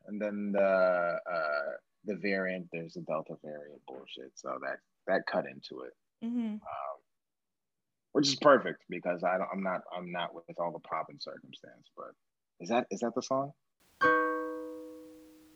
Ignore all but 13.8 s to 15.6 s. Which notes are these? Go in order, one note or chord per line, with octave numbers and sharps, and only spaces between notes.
D#4 B4 C#6 G6